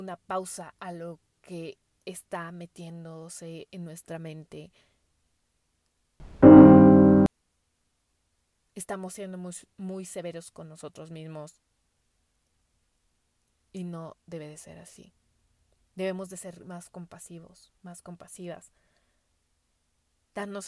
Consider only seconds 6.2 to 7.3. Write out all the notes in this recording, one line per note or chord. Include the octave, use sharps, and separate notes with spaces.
G2 D#3 G3 C4